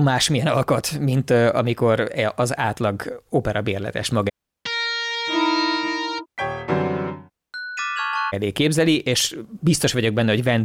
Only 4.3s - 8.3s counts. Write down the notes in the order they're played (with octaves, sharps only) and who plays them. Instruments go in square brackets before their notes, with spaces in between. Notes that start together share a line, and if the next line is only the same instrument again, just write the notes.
[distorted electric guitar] A#4
[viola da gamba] D#4 E4
[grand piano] D#1 C#5 G5 B6
F#2 D3 E3 F#3 G3 C4
[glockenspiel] F#6
D6 F6 A6 B6 D#7 E7
A5 C#6 F6 G#6 F7 F#7
A5 C#6 F#6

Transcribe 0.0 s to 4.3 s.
másmilyen alkat, mint amikor az átlag opera bérletes maga